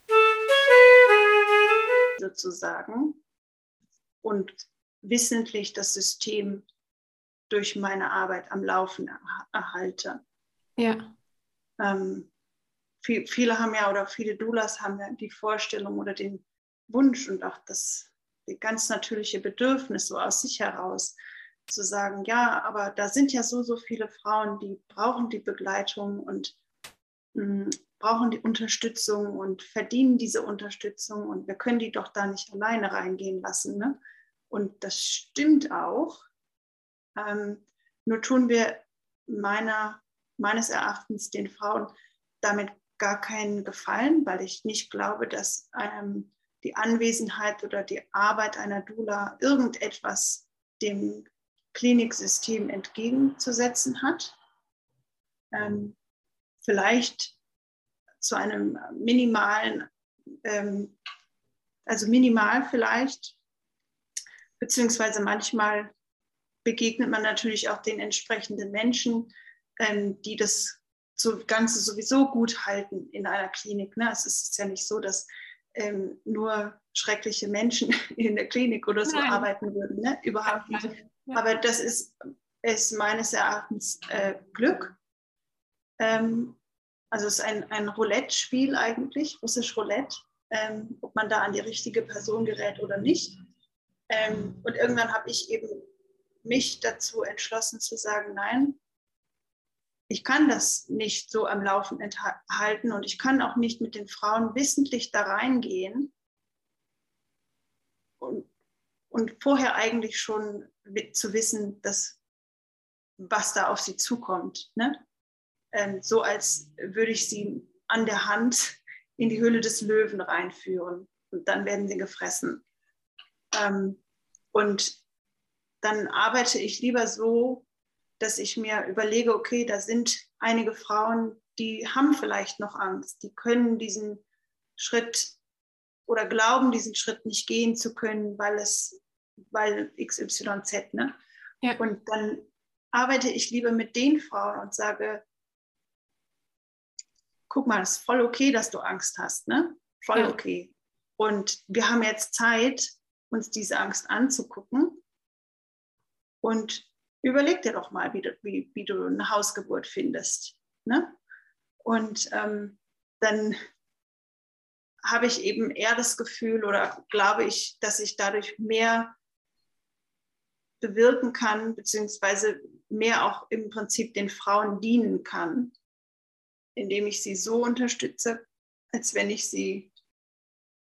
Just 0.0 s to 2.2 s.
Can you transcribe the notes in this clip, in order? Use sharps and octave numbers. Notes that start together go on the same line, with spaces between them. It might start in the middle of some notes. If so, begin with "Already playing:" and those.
A4
C#5
B4
G#4
G#4
A4
B4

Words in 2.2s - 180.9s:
sozusagen und wissentlich das System durch meine Arbeit am Laufen erhalte. Ja. Ähm, viel, viele haben ja oder viele Doulas haben ja die Vorstellung oder den Wunsch und auch das ganz natürliche Bedürfnis so aus sich heraus zu sagen, ja, aber da sind ja so, so viele Frauen, die brauchen die Begleitung und mh, mm, brauchen die Unterstützung und verdienen diese Unterstützung und wir können die doch da nicht alleine reingehen lassen. Ne? Und das stimmt auch. Ähm, nur tun wir meiner, meines Erachtens den Frauen damit gar keinen Gefallen, weil ich nicht glaube, dass ähm, die Anwesenheit oder die Arbeit einer Dula irgendetwas dem Kliniksystem entgegenzusetzen hat. Ähm, vielleicht zu einem minimalen, ähm, also minimal vielleicht, beziehungsweise manchmal begegnet man natürlich auch den entsprechenden Menschen, ähm, die das Ganze sowieso gut halten in einer Klinik. Ne? Es ist ja nicht so, dass ähm, nur schreckliche Menschen in der Klinik oder so Nein. arbeiten würden. Ne? Überhaupt nicht. Aber das ist, ist meines Erachtens äh, Glück. Ähm, also es ist ein, ein Roulette-Spiel eigentlich, russisch Roulette, ähm, ob man da an die richtige Person gerät oder nicht. Ähm, und irgendwann habe ich eben mich dazu entschlossen zu sagen, nein, ich kann das nicht so am Laufen enthalten und ich kann auch nicht mit den Frauen wissentlich da reingehen und, und vorher eigentlich schon zu wissen, dass, was da auf sie zukommt. Ne? Ähm, so als würde ich sie an der Hand in die Höhle des Löwen reinführen und dann werden sie gefressen. Ähm, und dann arbeite ich lieber so, dass ich mir überlege, okay, da sind einige Frauen, die haben vielleicht noch Angst, die können diesen Schritt oder glauben, diesen Schritt nicht gehen zu können, weil es, weil XYZ, ne? Ja. Und dann arbeite ich lieber mit den Frauen und sage, guck mal, es ist voll okay, dass du Angst hast, ne? Voll ja. okay. Und wir haben jetzt Zeit, uns diese Angst anzugucken und überleg dir doch mal, wie du, wie, wie du eine Hausgeburt findest. Ne? Und ähm, dann habe ich eben eher das Gefühl oder glaube ich, dass ich dadurch mehr bewirken kann, beziehungsweise mehr auch im Prinzip den Frauen dienen kann, indem ich sie so unterstütze, als wenn ich sie